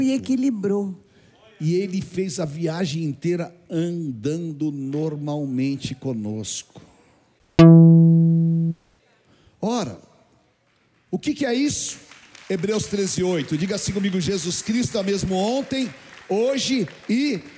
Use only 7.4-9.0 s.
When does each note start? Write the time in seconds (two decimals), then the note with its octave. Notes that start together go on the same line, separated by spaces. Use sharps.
7.59 E3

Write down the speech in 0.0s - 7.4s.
e equilibrou. E ele fez a viagem inteira andando normalmente conosco.